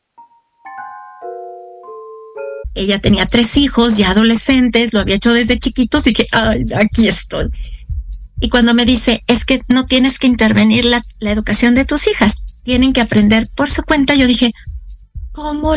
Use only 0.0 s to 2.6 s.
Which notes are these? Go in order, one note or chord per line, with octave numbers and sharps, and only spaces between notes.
A#5
G5 A5 C6 A6 C#7
F#5 G#5 C6 F#6 G6
F#4 A#4 B4 F5
A4 C6
G#4 A4 C#5 A5 F6 D#7